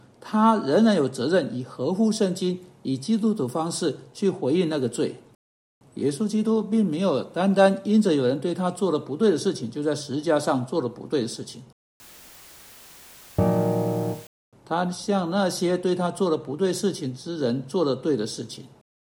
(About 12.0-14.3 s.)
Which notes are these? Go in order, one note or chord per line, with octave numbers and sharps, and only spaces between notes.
A#2 D#3 F3 F#3 A#3